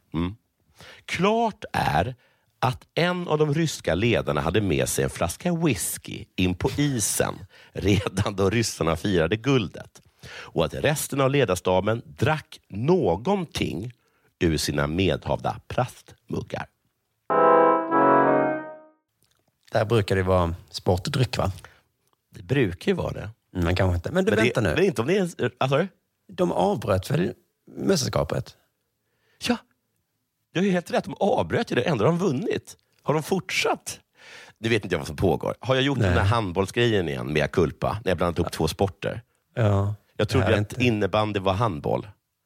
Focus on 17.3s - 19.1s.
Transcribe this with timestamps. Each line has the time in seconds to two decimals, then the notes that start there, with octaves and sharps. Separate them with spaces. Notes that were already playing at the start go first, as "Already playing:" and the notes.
Already playing: G2 E3 G#3 C4 E4
17.89 E2 C#3 F#3 A#3 E4
18.24 D#4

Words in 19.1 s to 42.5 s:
Där brukar det vara sportdryck, va? Det brukar ju vara det. Mm, Men kanske inte. Men du, Men det- vänta nu. men inte om det är... Alltså? De avbröt väl mästerskapet? Ja, du har ju helt rätt. De avbröt ju det. Ändå har de vunnit. Har de fortsatt? Nu vet inte jag vad som pågår. Har jag gjort Nej. den där handbollsgrejen igen, med culpa, när jag blandat ihop två sporter? Ja. Jag trodde att innebandy var handboll.